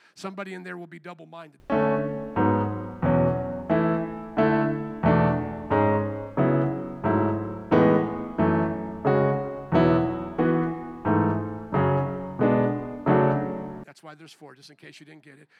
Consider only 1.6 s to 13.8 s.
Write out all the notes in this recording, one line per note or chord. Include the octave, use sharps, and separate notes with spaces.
D3 A3 C#4
G#2 F#3 B3
E2 B2 F#3 C#4
E3 A3 E4
D3 A3 E4
E2 B2 A3 D4
G#2 G#3 C#4
C#3 F#3 B3 E4
G#2 F#3 A3 E4
A2 E3 G#3 B3
F#2 E3 A3
C#3 G#3 C#4 F#4
E2 B2 F#3 B3 E4
E3 B3 F#4
G#2 E3 A3
F#2 C#3 F#3 C#4
B2 G#3 B3 D4
C#3 F#3 A3 D4 F#4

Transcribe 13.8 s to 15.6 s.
That's why there's four, just in case you didn't get it.